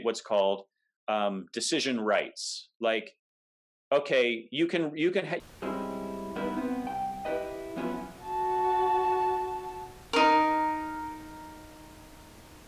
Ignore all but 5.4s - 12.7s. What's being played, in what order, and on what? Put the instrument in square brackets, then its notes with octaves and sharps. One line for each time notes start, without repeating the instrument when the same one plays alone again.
[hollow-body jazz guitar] G3 G#3 C4 C#4 E4
G3 B3 D#4 E4 A#4 B4
B3 C4
C2 G5
E4 G4 B4 D#5
F3 F#3 B3 C#4 E4 F4
[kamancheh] F#4 A5
[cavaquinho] D#4 A#4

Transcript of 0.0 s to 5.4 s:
what's called um, decision rights like okay you can you can